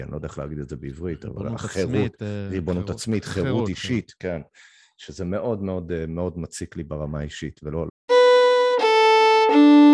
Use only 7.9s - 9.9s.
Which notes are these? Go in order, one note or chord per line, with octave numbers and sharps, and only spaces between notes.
B4
A4
D4